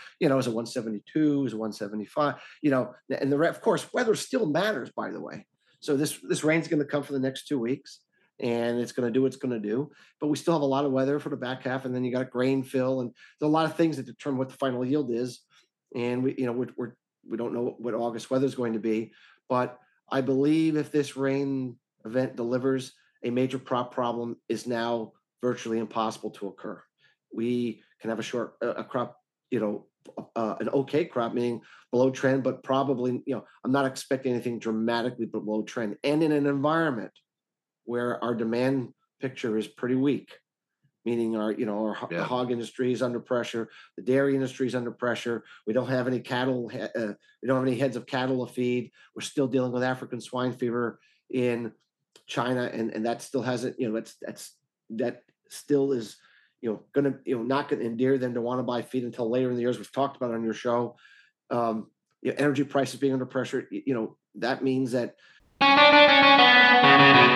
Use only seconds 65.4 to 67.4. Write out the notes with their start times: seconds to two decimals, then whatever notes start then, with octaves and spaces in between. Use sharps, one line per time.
65.62 C#4
65.77 D4
65.93 D4
66.08 C#4
66.23 C#4
66.39 B3
66.84 C#3
66.99 C#3
67.14 B2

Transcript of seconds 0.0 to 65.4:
you know is it 172 is it 175 you know and the of course weather still matters by the way. So this this rain's going to come for the next two weeks and it's going to do what it's going to do but we still have a lot of weather for the back half and then you got grain fill and there's a lot of things that determine what the final yield is and we you know we're, we're we don't know what august weather is going to be but I believe if this rain event delivers, a major crop problem is now virtually impossible to occur. We can have a short a crop, you know, uh, an okay crop, meaning below trend, but probably, you know, I'm not expecting anything dramatically below trend. And in an environment where our demand picture is pretty weak, meaning our you know our yeah. hog industry is under pressure the dairy industry is under pressure we don't have any cattle uh, we don't have any heads of cattle to feed we're still dealing with african swine fever in china and and that still hasn't you know that's that's that still is you know going to you know not going to endear them to want to buy feed until later in the years we've talked about on your show um you know, energy prices being under pressure you know that means that